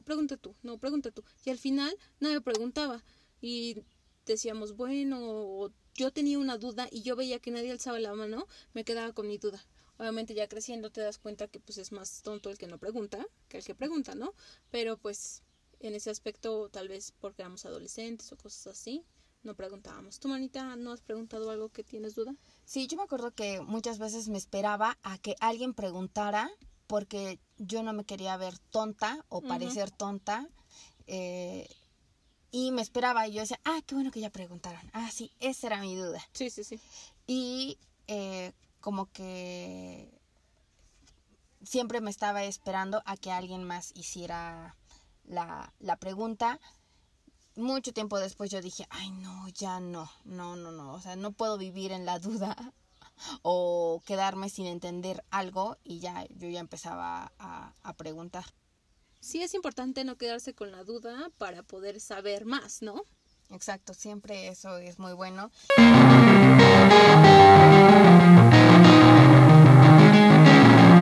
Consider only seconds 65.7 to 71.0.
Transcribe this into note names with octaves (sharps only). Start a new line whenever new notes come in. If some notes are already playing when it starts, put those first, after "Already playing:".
Already playing: C#5
A#3
C3
A#3
G3
C3
G2 A#4
G3
G3 G#4
D#3
G2 G4
G2
D#3
G3
G#3
F3
F3
A#2
A#2 D#4
F3
A#2 D#4
A#2
C3
C3
D#3
C3
D#3
G#3
G#3
D#3
G#3 C#4
A#2
F3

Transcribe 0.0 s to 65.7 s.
pregunta tú, no, pregunta tú. Y al final nadie preguntaba. Y decíamos, bueno, yo tenía una duda y yo veía que nadie alzaba la mano, me quedaba con mi duda. Obviamente ya creciendo te das cuenta que pues es más tonto el que no pregunta que el que pregunta, ¿no? Pero pues en ese aspecto tal vez porque éramos adolescentes o cosas así, no preguntábamos. ¿Tú, manita, no has preguntado algo que tienes duda? Sí, yo me acuerdo que muchas veces me esperaba a que alguien preguntara porque yo no me quería ver tonta o parecer tonta. eh, y me esperaba y yo decía, ah, qué bueno que ya preguntaron. Ah, sí, esa era mi duda. Sí, sí, sí. Y eh, como que siempre me estaba esperando a que alguien más hiciera la, la pregunta. Mucho tiempo después yo dije, ay no, ya no, no, no, no, o sea, no puedo vivir en la duda o quedarme sin entender algo y ya yo ya empezaba a, a preguntar. Sí es importante no quedarse con la duda para poder saber más, ¿no? Exacto, siempre eso es muy bueno,